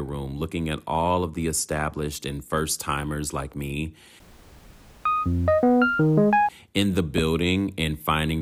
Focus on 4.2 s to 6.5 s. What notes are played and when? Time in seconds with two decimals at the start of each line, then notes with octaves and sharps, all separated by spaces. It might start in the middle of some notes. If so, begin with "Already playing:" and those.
5.05 D#6
5.26 F2
5.48 D#5
5.63 B3
5.82 F6
5.99 D#3
6.17 G#3
6.33 G#5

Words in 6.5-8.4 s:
in the building and finding